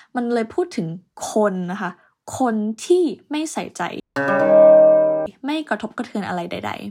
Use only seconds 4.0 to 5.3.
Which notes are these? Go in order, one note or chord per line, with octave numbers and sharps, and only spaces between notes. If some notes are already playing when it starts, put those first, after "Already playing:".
C#3
G3
D#3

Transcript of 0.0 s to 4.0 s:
มันเลยพูดถึงคนนะคะคนที่ไม่ใส่ใจ